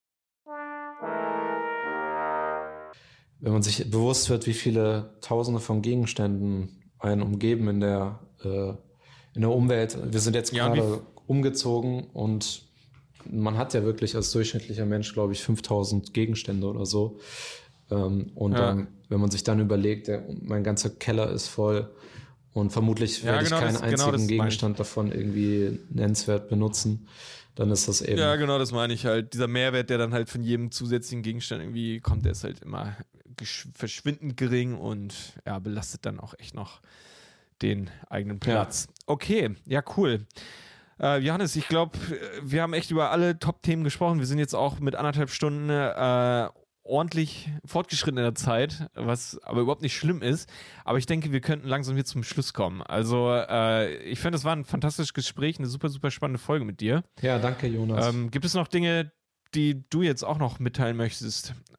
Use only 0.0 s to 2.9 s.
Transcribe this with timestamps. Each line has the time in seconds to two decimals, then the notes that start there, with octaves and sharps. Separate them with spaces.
0.48 D4
1.01 E3 G#3 A3 A#4
1.83 D#2